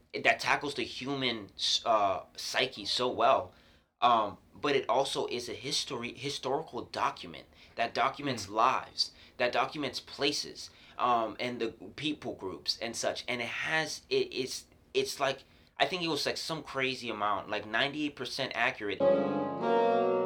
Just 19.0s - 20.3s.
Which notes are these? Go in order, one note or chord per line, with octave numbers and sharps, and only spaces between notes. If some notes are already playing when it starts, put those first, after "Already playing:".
Already playing: G2 D3 F3 G#3 C#4
B2 F#3 A#3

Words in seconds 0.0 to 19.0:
that tackles the human uh psyche so well um, but it also is a history historical document that documents lives that documents places um, and the people groups and such. And it has it, it's it's like i think it was like some crazy amount like 98% accurate.